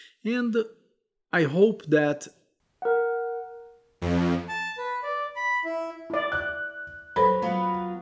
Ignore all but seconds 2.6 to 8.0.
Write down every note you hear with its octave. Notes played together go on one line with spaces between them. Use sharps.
A#4 F#5
F2
A5
B4
D5
B5
E4
E4 D5
F#6
F#3 A4 B4 C5 B5
F#3 B3 F4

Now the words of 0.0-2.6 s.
and I hope that